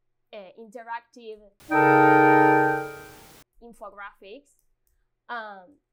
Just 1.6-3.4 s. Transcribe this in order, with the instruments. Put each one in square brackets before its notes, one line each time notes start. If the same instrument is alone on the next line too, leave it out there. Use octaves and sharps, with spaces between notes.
[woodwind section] C#3 D#4 A4 A#4 D5 G5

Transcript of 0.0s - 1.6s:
uh, interactive